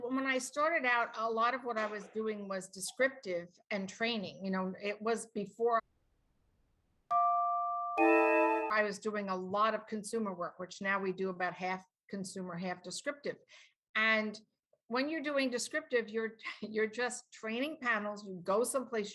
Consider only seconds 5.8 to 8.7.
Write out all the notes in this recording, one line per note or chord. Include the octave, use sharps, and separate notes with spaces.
F5 D6
E4 A4 D#5 G5 A5 D#7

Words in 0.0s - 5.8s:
when I started out, a lot of what I was doing was descriptive and training, you know, it was before